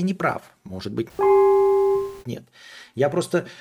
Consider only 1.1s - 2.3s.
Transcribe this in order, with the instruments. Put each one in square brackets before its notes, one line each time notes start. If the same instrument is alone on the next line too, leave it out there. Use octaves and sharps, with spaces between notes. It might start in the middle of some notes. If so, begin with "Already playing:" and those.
[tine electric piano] G4 G#5 C6